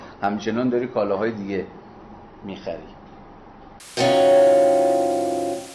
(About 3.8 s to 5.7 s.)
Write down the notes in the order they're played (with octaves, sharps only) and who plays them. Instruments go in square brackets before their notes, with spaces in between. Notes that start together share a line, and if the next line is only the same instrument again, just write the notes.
[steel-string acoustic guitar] A2 D#3 F3 F#3 C#4 F4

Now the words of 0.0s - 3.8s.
همچنان داری کالاهای دیگه می‌خری.